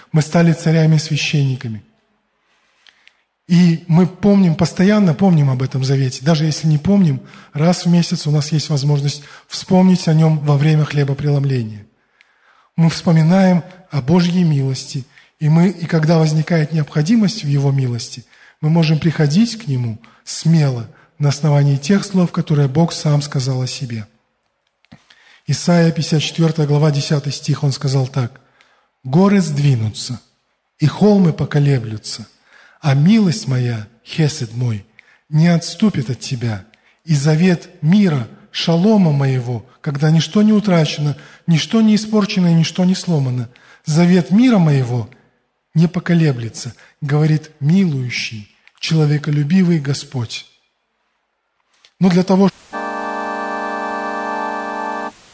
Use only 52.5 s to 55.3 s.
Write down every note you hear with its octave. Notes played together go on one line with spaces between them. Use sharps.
G#3 A#3 D4 G5 A5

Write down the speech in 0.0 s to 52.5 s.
Мы стали царями и священниками. И мы помним, постоянно помним об этом завете. Даже если не помним, раз в месяц у нас есть возможность вспомнить о нем во время хлебопреломления. Мы вспоминаем о Божьей милости. И, мы, и когда возникает необходимость в Его милости, мы можем приходить к Нему смело на основании тех слов, которые Бог сам сказал о себе– Исайя 54 глава 10 стих, он сказал так. «Горы сдвинутся, и холмы поколеблются, а милость моя, хесед мой, не отступит от тебя, и завет мира, шалома моего, когда ничто не утрачено, ничто не испорчено и ничто не сломано, завет мира моего не поколеблется, говорит милующий, человеколюбивый Господь». Но для того,